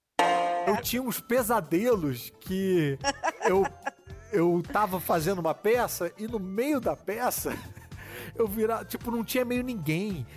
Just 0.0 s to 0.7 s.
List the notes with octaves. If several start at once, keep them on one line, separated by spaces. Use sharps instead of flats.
F3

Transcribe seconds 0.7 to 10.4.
Eu tinha uns pesadelos que eu, eu tava fazendo uma peça e no meio da peça eu virava, tipo, não tinha meio ninguém.